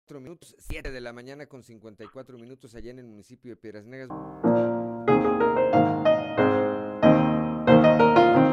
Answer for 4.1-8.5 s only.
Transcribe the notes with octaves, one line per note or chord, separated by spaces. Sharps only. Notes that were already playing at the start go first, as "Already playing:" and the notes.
Already playing: C2 D#3
A#2 F3 A#3
D#2 D#3 C4 G#4
G#4
A#4
C5
G#2 D#3 A#3 F5
D#5
G#2 G#3 C4 C5
D#2 D#3 C4 D#5
D#2 D#3 A#3 C5
D#5
A#4
F4
D#3 C4